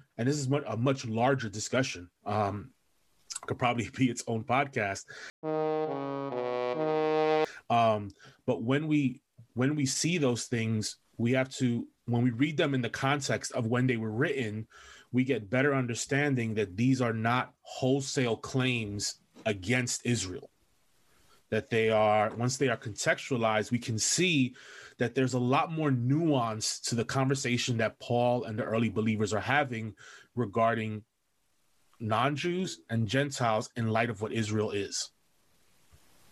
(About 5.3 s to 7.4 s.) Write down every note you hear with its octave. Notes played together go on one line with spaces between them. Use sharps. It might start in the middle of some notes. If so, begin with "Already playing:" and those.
D#3
C#3
B2
D#3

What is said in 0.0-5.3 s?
and this is a much larger discussion um, could probably be its own podcast